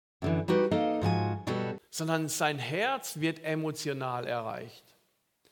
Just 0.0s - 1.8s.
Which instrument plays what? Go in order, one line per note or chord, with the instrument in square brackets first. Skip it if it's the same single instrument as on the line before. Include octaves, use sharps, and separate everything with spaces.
[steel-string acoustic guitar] F#2 D3 E3
G3 D#4 F#4 G4 B4
A#3 D#4 A4 D#5 F5
G#2 F3 F#4 G#5
B2 F#3 G3 F#4 A4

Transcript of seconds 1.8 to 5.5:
sondern sein Herz wird emotional erreicht.